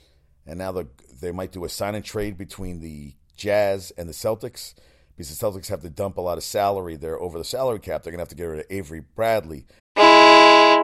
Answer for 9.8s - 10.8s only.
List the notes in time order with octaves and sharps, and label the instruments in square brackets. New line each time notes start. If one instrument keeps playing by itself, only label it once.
[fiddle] G#3 E4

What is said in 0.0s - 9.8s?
And now the, they might do a sign and trade between the Jazz and the Celtics because the Celtics have to dump a lot of salary there over the salary cap. They're going to have to get rid of Avery Bradley.